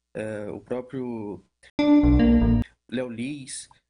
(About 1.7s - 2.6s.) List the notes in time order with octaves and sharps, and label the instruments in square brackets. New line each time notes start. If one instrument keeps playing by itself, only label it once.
[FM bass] D4
B1
A#3
A1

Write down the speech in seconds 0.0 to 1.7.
é, o próprio